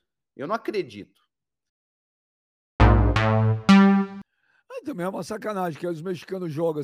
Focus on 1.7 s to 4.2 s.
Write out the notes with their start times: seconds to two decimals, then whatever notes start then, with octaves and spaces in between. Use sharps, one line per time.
2.80 A#1 G#2
3.16 A2
3.69 G3